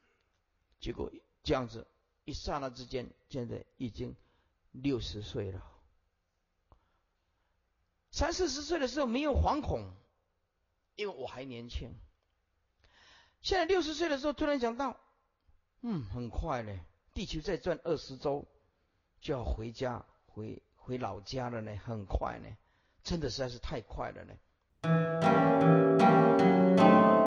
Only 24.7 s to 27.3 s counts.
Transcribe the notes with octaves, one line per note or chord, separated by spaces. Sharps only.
E3
G3 A#3 C#4
E3
G3 A#3 C#4
F#3
A3 C4 D#4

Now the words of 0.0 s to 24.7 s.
结果这样子一刹那之间，现在已经。六十岁了，三四十岁的时候没有惶恐，因为我还年轻。现在六十岁的时候，突然想到，嗯，很快呢，地球再转二十周就要回家，回回老家了呢，很快呢，真的实在是太快了呢，